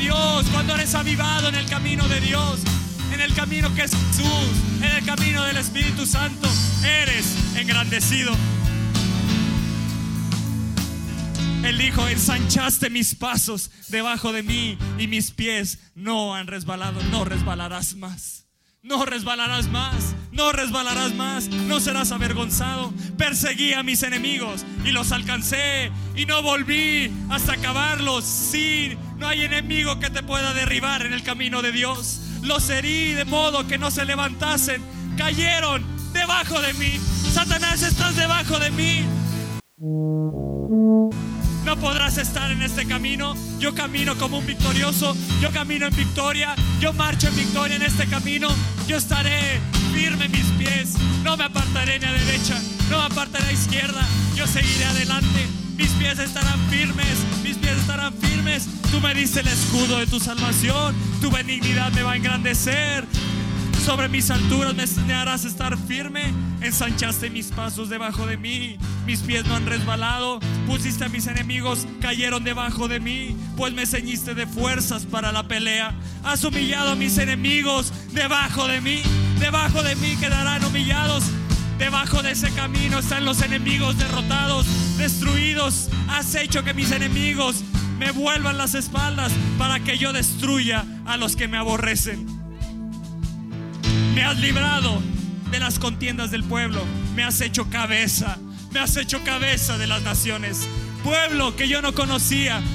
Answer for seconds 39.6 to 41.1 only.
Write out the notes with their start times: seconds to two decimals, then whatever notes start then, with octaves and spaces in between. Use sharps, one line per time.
39.81 D#3
40.30 C#2
40.68 A3